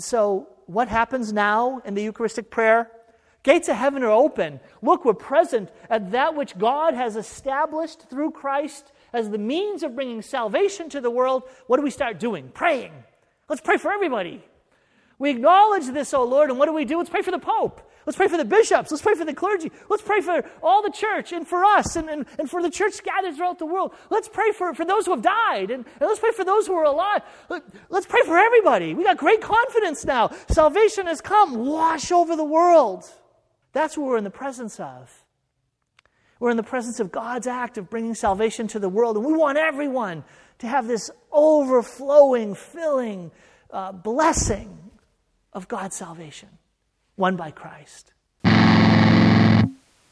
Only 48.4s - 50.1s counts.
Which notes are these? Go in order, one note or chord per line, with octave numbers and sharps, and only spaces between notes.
F2 A2